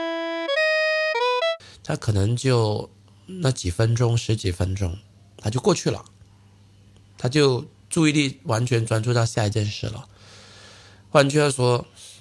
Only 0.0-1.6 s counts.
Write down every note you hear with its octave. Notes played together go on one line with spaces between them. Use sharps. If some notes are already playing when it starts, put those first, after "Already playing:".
Already playing: E4
C#5
D#5
A#4
B4
E5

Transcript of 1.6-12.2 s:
他可能就那几分钟、十几分钟他就过去了，他就注意力完全专注到下一件事了。换句话说，